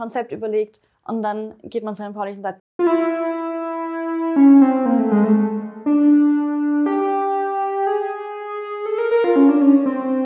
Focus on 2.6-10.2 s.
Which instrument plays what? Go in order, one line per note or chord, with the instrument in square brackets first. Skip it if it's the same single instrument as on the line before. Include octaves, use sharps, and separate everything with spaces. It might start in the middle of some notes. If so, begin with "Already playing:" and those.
[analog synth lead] F4
E4
C#4
C4
A#3
A3
G#3
A3
D4
G4
G#4
A4
A#4
A#4
F4
C#4
D4
C#4
C4